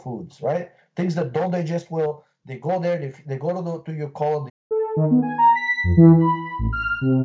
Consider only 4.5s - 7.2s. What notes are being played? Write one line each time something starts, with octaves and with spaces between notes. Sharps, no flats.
A4
D#3
B3
G#5
A#5
B6
F2
E3
B5
A1
F6
C3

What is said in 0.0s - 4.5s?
foods right? Things that don't digest well they go there they, they go to, the, to your colon